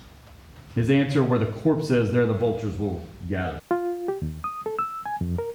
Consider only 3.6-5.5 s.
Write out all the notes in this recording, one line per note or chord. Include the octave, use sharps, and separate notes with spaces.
F4
G4
D#2
D#6
A4
E6
G#5
F2
A#4